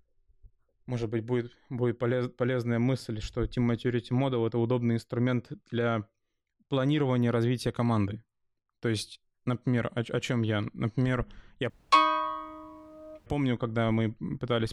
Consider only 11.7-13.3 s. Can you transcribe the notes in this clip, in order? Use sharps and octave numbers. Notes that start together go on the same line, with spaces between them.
D#4 B5 C#6